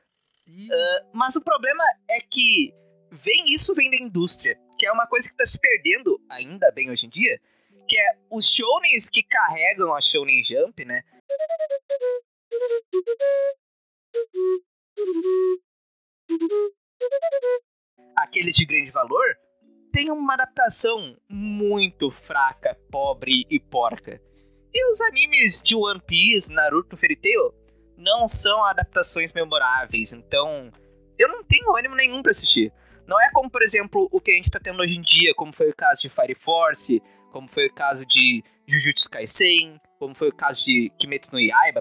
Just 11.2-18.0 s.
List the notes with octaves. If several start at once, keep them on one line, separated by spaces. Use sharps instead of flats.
C#5
D#5
E5
D#5
C#5
C#5
B4
A#4
B4
A#4
F#4
A#4
C#5
A#4
F#4
G#4
F#4
E4
F#4
E4
E4
G#4
B4
C#5
E5
C#5
B4